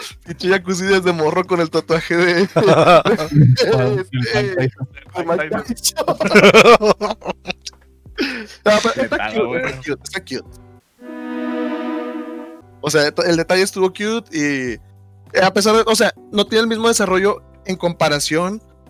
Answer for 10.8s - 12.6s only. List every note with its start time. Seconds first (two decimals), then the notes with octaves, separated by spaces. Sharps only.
11.04 B3 D#4 E4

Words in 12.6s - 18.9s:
O sea, el detalle estuvo cute y eh, a pesar de, o sea, no tiene el mismo desarrollo en comparación